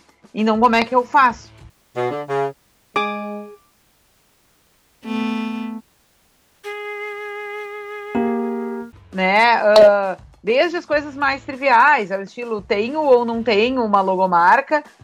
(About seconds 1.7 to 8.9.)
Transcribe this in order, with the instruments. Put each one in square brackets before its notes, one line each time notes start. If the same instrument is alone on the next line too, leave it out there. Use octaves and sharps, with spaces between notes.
[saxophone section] B2
D3
C#3
[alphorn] G#3 [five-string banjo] G#4 [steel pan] D6
[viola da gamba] A3 B3
[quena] G#4
[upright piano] A#3 [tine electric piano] G4